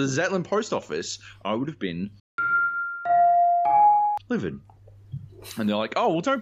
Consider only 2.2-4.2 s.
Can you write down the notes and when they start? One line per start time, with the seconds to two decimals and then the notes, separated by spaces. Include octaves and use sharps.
2.38 F6
3.05 F5
3.65 G#5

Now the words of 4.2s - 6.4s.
livid. And they're like, oh, well, don't